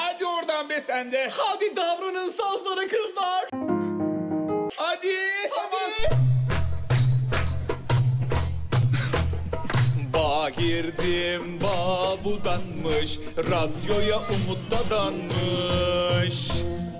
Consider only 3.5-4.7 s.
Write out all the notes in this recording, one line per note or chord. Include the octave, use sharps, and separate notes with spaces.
C4
D#4
G#2 F3 F4
D#3 D#4
F3
D#3 D#4
G#4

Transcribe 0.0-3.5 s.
Hadi oradan be sen de. Hadi davranın sazlara kızlar.